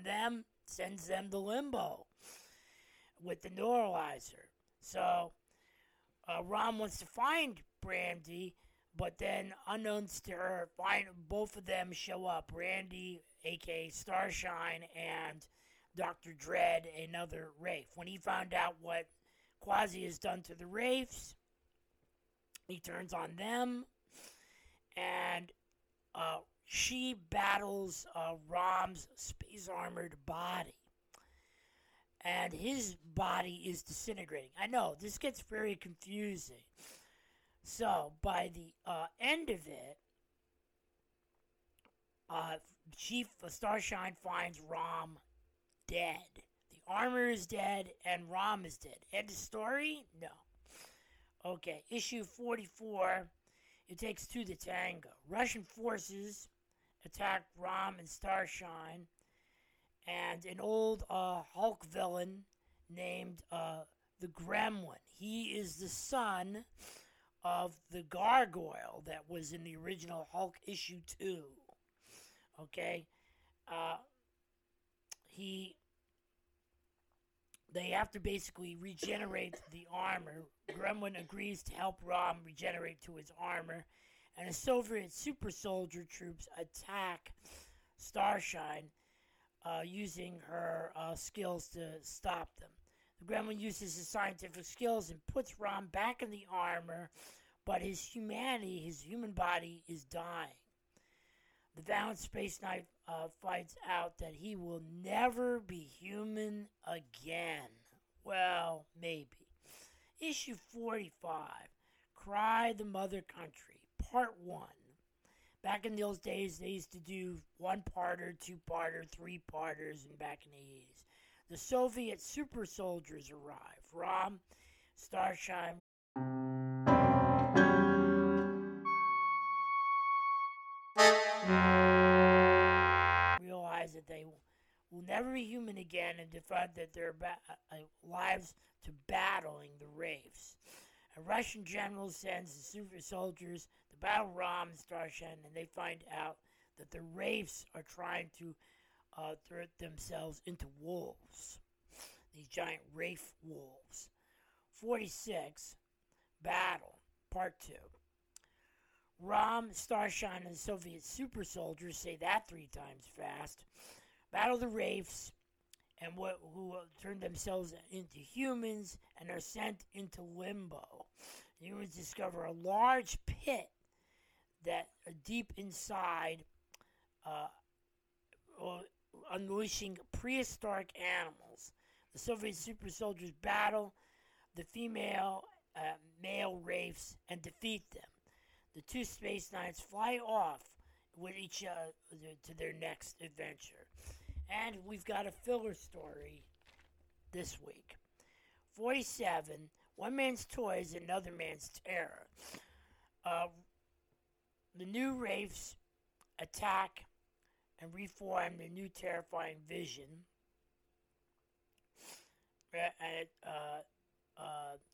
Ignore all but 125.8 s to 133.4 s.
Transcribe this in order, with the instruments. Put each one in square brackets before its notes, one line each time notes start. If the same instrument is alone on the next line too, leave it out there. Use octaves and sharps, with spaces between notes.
[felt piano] C3
E1 F#2 C4 D5 G5 B5
E2 F#3 G3 C#4 G6 G#6
[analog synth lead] C#6
[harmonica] A3 G#4 D#5
[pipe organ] F2 [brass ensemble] F#3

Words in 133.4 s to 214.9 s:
realize that they will never be human again and devote their ba- uh, lives to battling the Wraiths. A Russian general sends the super soldiers to battle Rom and Starshine, and they find out that the Wraiths are trying to uh, turn themselves into wolves. These giant Wraith wolves. 46, Battle, Part 2. Rom, Starshine, and the Soviet super soldiers say that three times fast battle the wraiths and what who turn themselves into humans and are sent into limbo. Humans discover a large pit that uh, deep inside, uh, uh, unleashing prehistoric animals. The Soviet super soldiers battle the female uh, male wraiths and defeat them. The two space knights fly off with each other to their next adventure. And we've got a filler story this week. 47 One Man's Toys, Another Man's Terror. Uh, the new Wraiths attack and reform the new terrifying vision. And, uh, uh,